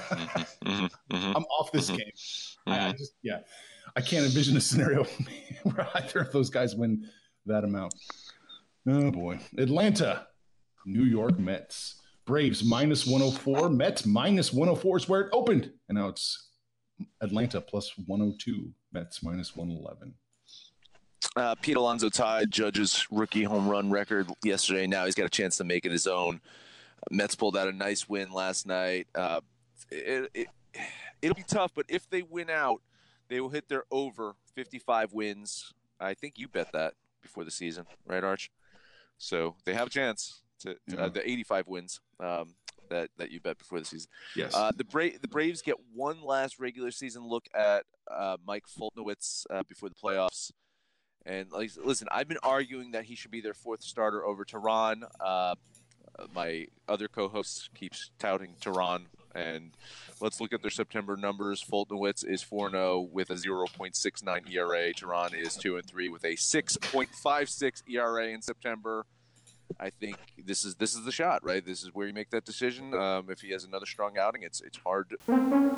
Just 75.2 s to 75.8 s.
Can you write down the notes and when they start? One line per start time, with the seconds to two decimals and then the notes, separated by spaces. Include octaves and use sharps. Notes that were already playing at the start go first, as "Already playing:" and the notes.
75.28 A#3
75.32 C4
75.51 C#4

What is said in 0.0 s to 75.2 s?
I'm off this game. I, I just yeah, I can't envision a scenario where either of those guys win that amount. Oh boy, Atlanta, New York Mets, Braves minus 104, Mets minus 104 is where it opened, and now it's Atlanta plus 102, Mets minus 111. Uh, Pete Alonso tied Judge's rookie home run record yesterday. Now he's got a chance to make it his own. Mets pulled out a nice win last night. Uh, it, it, it'll be tough, but if they win out, they will hit their over 55 wins. I think you bet that before the season, right, Arch? So they have a chance to, to Yeah. uh, the 85 wins um, that that you bet before the season. Yes. Uh, the Bra- the Braves get one last regular season look at uh, Mike Foltynewicz uh, before the playoffs. And like, listen, I've been arguing that he should be their fourth starter over Teheran. Uh, Uh, my other co-host keeps touting Teheran, and let's look at their September numbers. Foltynewicz is 4-0 with a 0.69 ERA. Teheran is 2 and 3 with a 6.56 ERA in September. I think this is this is the shot, right? This is where you make that decision. Um, if he has another strong outing, it's it's hard.